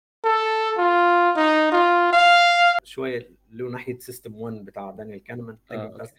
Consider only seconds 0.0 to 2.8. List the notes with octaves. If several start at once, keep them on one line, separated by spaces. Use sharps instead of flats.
A4
F4
D#4
F4
F5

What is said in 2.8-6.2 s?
شوية له ناحيه system 1 بتاع دانيال كانمان آه، okay.